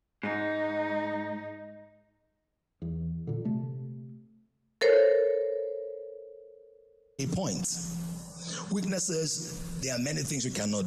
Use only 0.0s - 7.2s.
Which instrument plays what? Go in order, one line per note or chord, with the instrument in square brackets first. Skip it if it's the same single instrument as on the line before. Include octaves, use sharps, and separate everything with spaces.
[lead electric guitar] G#2 [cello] D#4
[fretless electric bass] E2
A#2 D3
C3 A3
[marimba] A4 A#4 C5 C#5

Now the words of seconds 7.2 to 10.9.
a point. Weaknesses, there are many things you cannot